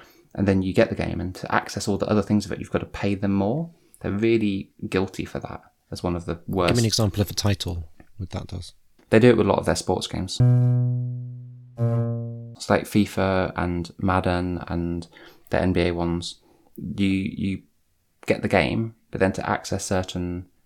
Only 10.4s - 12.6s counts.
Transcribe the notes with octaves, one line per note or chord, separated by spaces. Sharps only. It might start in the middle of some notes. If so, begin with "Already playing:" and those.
Already playing: B2
A#2